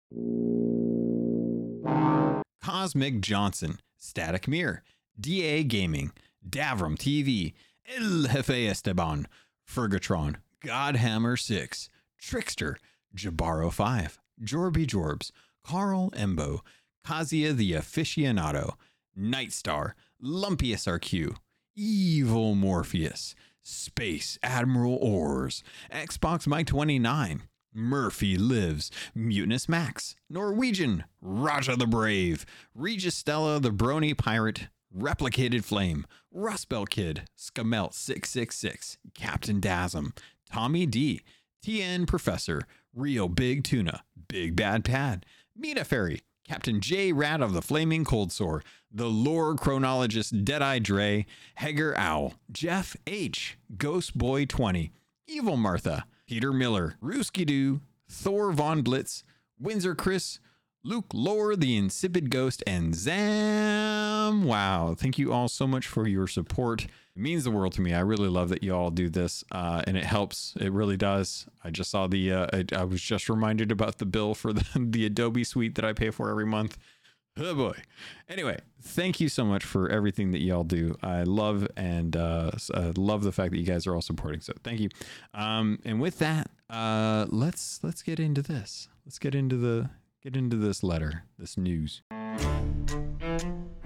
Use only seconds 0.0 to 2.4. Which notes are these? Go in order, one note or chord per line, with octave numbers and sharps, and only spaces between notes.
A#1
C#2 C3 D#3